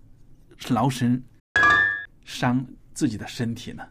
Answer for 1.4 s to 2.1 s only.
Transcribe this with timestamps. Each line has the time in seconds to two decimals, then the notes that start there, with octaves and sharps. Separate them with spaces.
1.56 G#6
1.63 D6
1.70 A6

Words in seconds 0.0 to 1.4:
劳神